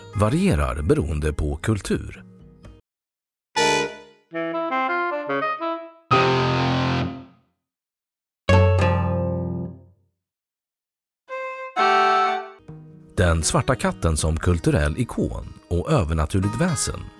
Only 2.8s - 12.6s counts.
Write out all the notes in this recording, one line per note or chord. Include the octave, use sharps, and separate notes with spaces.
D2 G#3 A#4 B4 A5
E3
E4
C4
F4
D4
C#3
D#5
E4
F2 C3 G4 D#6
F#2 A4 C#5
C2 F3
C5
A3 G4 F#5 E6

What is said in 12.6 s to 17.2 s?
Den svarta katten som kulturell ikon och övernaturligt väsen